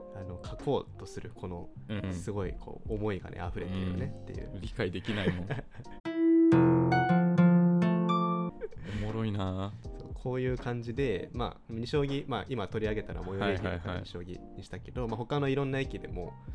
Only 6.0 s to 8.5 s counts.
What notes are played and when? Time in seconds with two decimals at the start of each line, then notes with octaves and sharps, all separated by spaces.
6.05 E4
6.52 F1
6.92 F#5
7.09 F3
7.38 F3
7.82 A3
8.09 D6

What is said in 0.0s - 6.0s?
あの書こうとするこのうん。すごいこう思いがね溢れてるよねっていう、理解できないもん。